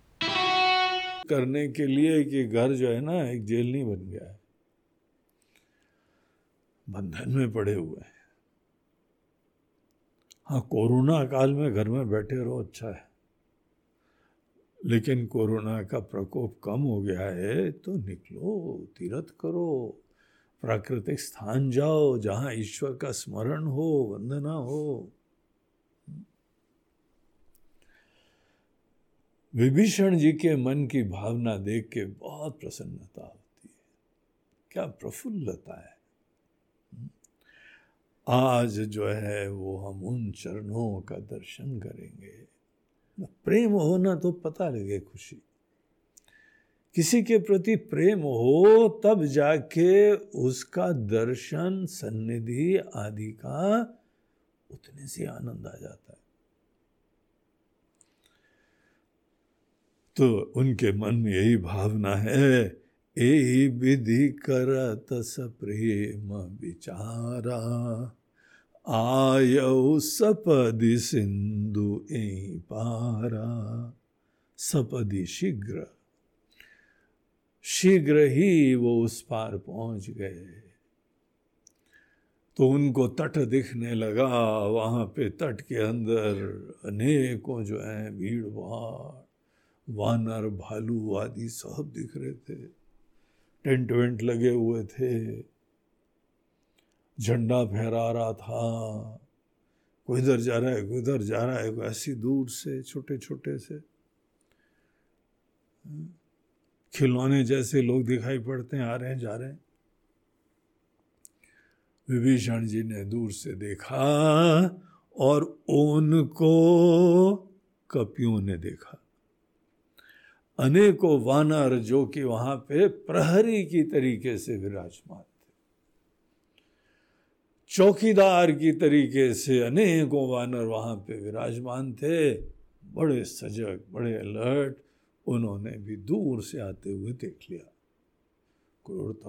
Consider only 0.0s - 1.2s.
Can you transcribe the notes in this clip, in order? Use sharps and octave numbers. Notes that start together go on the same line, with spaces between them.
E4
G4
F#4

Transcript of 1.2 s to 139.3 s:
करने के लिए कि घर जो है ना, एक जेल नहीं बन गया है। बंधन में पड़े हुए हैं। हाँ कोरोना काल में घर में बैठे रहो अच्छा है। लेकिन कोरोना का प्रकोप कम हो गया है तो निकलो, तीर्थ करो, प्राकृतिक स्थान जाओ, जहाँ ईश्वर का स्मरण हो, वंदना हो। विभीषण जी के मन की भावना देख के बहुत प्रसन्नता होती है। क्या प्रफुल्लता है। आज जो है वो हम उन चरणों का दर्शन करेंगे। प्रेम होना तो पता लगे खुशी। किसी के प्रति प्रेम हो तब जाके उसका दर्शन, सन्निधि आदि का उतने से आनंद आ जाता है। तो उनके मन में यही भावना है, ए विधि करत प्रेम विचारा, आयौ सपदि सिंधु ए पारा। सपदि शीघ्र। शीघ्र ही वो उस पार पहुँच गए। तो उनको तट दिखने लगा, वहाँ पे तट के अंदर अनेकों जो है भीड़ भाड़ वानर, भालू आदि सब दिख रहे थे। टेंट वेंट लगे हुए थे। झंडा फहरा रहा था। कोई इधर जा रहा है, कोई इधर जा रहा है, कोई ऐसी दूर से छोटे छोटे से। खिलौने जैसे लोग दिखाई पड़ते हैं, आ रहे हैं, जा रहे हैं। विभीषण जी ने दूर से देखा और उनको कपियों ने देखा। अनेकों वानर जो कि वहाँ पे प्रहरी की तरीके से विराजमान थे। चौकीदार की तरीके से अनेकों वानर वहाँ पे विराजमान थे। बड़े सजग, बड़े अलर्ट, उन्होंने भी दूर से आते हुए देख लिया। कोई उड़ता